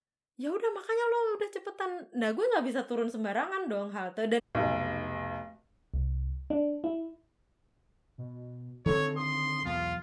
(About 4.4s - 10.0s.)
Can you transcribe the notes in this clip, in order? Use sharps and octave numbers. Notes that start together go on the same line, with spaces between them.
F1 B1
C2
D4
E4
B2
D3 D#3 C4 A4 C#5
C6 D#6
B1 E2 F4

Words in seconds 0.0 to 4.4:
ya udah makanya lo udah cepetan nah gue nggak bisa turun sembarangan dong halte dan